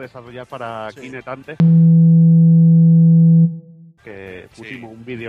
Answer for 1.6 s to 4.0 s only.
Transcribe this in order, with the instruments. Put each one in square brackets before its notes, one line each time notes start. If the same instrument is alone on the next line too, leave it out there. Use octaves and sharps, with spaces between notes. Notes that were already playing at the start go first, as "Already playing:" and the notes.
Already playing: [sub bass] E3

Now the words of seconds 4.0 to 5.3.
que Sí. pusimos un vídeo